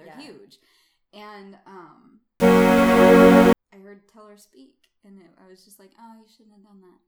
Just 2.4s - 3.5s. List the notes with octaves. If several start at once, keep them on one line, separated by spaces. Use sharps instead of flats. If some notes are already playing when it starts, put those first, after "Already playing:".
Already playing: F#3 A#3 C#4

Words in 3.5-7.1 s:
I heard Teller speak, and it, I was just like, oh, you shouldn't have done that.